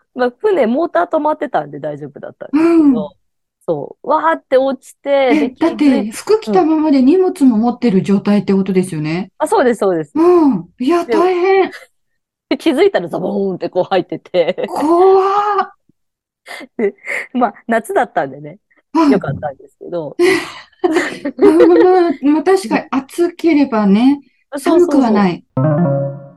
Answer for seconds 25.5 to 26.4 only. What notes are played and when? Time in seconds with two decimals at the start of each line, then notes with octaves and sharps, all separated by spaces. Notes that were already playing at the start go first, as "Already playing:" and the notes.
25.57 C3
25.64 D#3
25.71 D3
25.78 F3
25.85 C#3